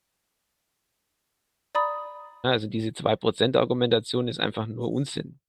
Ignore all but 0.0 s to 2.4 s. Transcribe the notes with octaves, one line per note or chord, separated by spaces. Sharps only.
D5 A#5 B5 D#6 A6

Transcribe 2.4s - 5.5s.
Also diese zwei Prozent Argumentation ist einfach nur Unsinn.